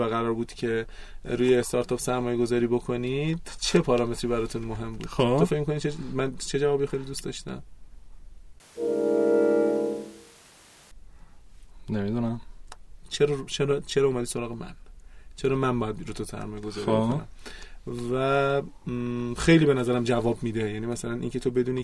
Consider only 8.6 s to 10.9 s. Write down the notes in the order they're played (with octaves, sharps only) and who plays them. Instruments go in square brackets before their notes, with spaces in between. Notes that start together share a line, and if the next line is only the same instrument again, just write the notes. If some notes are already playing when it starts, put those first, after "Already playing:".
[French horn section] D2 G#3 E4 G#4 A#4 D5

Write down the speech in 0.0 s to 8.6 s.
قرار بود که روی استارتاپ سرمایه گذاری بکنید چه پارامتری براتون مهم بود؟ خب. تو فکر چه... من چه جوابی خیلی دوست داشتم؟